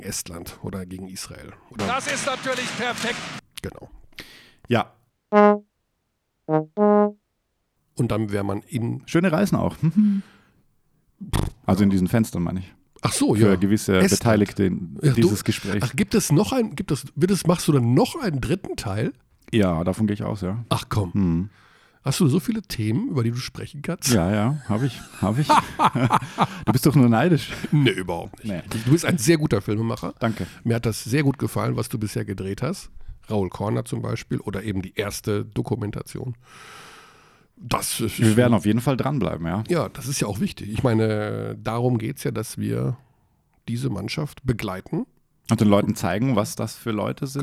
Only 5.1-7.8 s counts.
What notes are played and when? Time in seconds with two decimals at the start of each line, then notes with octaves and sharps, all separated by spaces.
5.33 G#3
6.49 D#3
6.78 G#3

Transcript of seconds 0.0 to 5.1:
Estland oder gegen Israel. Oder, Das ist natürlich perfekt. genau. ja,